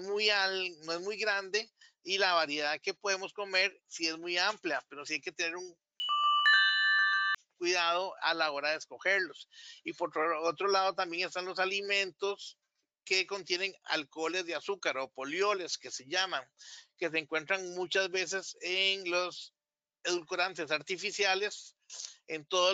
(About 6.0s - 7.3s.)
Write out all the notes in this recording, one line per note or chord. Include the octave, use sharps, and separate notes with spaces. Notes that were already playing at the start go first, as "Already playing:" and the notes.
Already playing: F#7
D6
D6
D6
A6
G6
G6
G6
G6
G6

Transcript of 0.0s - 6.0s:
muy no es muy grande y la variedad que podemos comer sí es muy amplia, pero sí hay que tener un